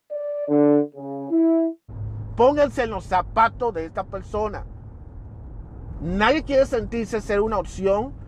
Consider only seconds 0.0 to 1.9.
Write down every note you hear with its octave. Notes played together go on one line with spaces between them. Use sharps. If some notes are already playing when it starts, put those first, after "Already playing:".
D5
D3
C#3
E4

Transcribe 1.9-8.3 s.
Pónganse en los zapatos de esta persona. Nadie quiere sentirse ser una opción